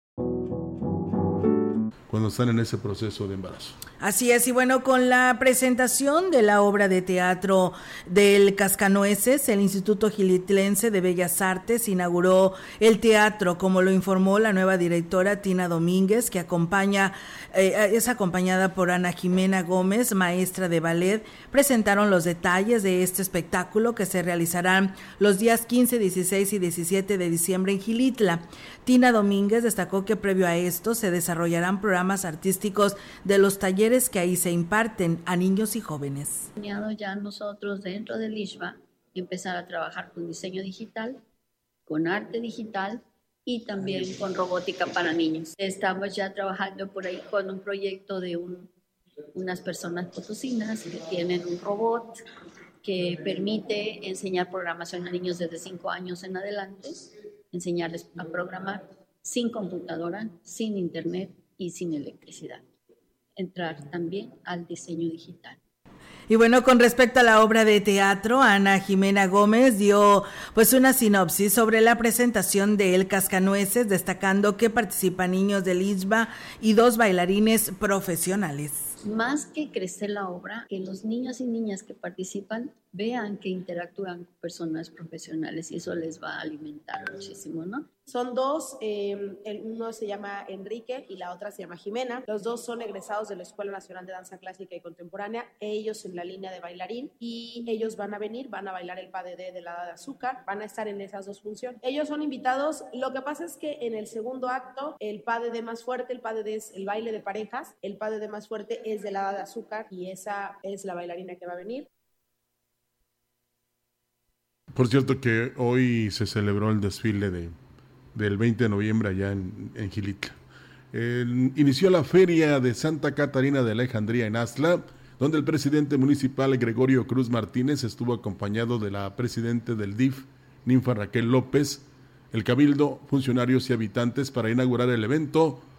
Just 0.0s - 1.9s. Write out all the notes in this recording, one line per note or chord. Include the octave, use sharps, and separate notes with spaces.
E2 B2 F#3
E2 B2 F#3
G1 F#2 E3 G3
G1 F#2 E3 G3
A2 G3 D4 F#4 A4
A2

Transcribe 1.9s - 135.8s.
cuando están en ese proceso de embarazo. Así es, y bueno, con la presentación de la obra de teatro del Cascanueces, el Instituto Gilitlense de Bellas Artes inauguró el teatro, como lo informó la nueva directora Tina Domínguez, que acompaña, eh, es acompañada por Ana Jimena Gómez, maestra de ballet. Presentaron los detalles de este espectáculo que se realizarán los días 15, 16 y 17 de diciembre en Gilitla. Tina Domínguez destacó que previo a esto se desarrollarán programas artísticos de los talleres que ahí se imparten a niños y jóvenes. Ya nosotros dentro del ISBA empezar a trabajar con diseño digital, con arte digital y también con robótica para niños. Estamos ya trabajando por ahí con un proyecto de unas personas potosinas que tienen un robot que permite enseñar programación a niños desde 5 años en adelante enseñarles a programar sin computadora, sin internet y sin electricidad. Entrar también al diseño digital. Y bueno, con respecto a la obra de teatro, Ana Jimena Gómez dio pues una sinopsis sobre la presentación de El Cascanueces, destacando que participan niños del ISBA y dos bailarines profesionales más que crecer la obra, que los niños y niñas que participan vean que interactúan con personas profesionales y eso les va a alimentar muchísimo, ¿no? Son dos, em, el uno se llama Enrique y la otra se llama Jimena. Los dos son egresados de la Escuela Nacional de Danza Clásica y Contemporánea, ellos en la línea de bailarín y ellos van a venir, van a bailar el PADD de la de azúcar, van a estar en esas dos funciones. Ellos son invitados, lo que pasa es que en el segundo acto, el PADD más fuerte, el PADD es el baile de parejas, el PADD más fuerte es de la de azúcar y esa es la bailarina que va a venir. Por cierto que hoy se celebró el desfile de del 20 de noviembre allá en, en inició la feria de Santa Catarina de Alejandría en Asla, donde el presidente municipal Gregorio Cruz Martínez estuvo acompañado de la presidente del DIF, Ninfa Raquel López, el cabildo, funcionarios y habitantes para inaugurar el evento,